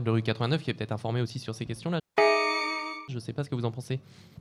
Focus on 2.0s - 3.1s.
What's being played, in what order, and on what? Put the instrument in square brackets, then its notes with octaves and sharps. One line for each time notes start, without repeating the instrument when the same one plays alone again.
[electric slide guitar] D#4 [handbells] G#4 E5 G#5 [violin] D6 C#7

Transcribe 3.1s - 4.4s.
Je ne sais pas ce que vous en pensez.